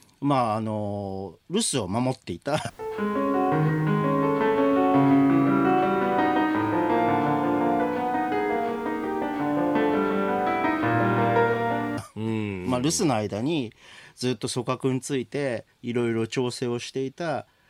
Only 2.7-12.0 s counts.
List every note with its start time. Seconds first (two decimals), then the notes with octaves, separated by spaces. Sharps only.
2.79 A4
2.98 G#3
3.15 C#4
3.34 F#4
3.52 D#3
3.68 D#3
3.87 G#3
4.04 C#4
4.23 A4
4.41 A3
4.58 C#4
4.76 F#4
4.94 C#3
5.11 C#3
5.30 E3
5.47 G3
5.65 F#4
5.83 G3
6.01 B3
6.18 D#4
6.36 D#4
6.54 A2
6.72 F3
6.89 A#3
7.08 D3
7.26 D3
7.43 F3
7.61 A#3
7.80 B4
7.96 B3
8.14 D#4
8.32 G#4
8.50 A#3
8.69 A#3
8.86 D#4
9.03 G4
9.22 D4
9.39 D3
9.57 F3
9.75 A3
9.93 G3
10.11 G3
10.28 B3
10.46 E4
10.64 D#4
10.83 A#2
11.00 G3
11.18 A#3
11.36 A#4
11.54 A#3
11.71 D4